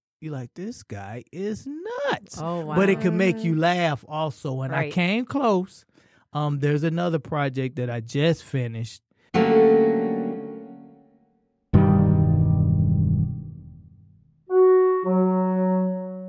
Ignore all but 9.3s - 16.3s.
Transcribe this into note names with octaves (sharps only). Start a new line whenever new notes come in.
D3 F#3 G3 A3 A#3 C#4
E1 G2 D#3 G3
F#4
F#3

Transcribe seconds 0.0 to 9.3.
you're like, this guy is nuts. Oh, But it wow. can make you laugh also. And I came close. Um, there's another project that I just finished.